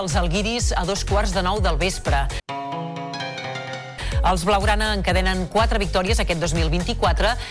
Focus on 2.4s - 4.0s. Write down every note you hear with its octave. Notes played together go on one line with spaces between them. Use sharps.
C#3
E3
C#3
G#5
C3 G5
F#5
C3
F5
C3
F#5